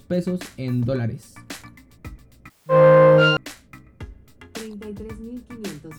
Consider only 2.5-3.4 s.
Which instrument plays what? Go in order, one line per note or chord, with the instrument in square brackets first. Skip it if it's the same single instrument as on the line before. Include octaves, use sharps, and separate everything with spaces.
[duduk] D#3 [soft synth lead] C5
[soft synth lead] F6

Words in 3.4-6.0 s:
33.500